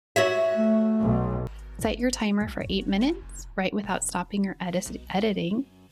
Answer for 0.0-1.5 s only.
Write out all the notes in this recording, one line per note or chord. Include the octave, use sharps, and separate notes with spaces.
F#4 C#5 E5
A3
B1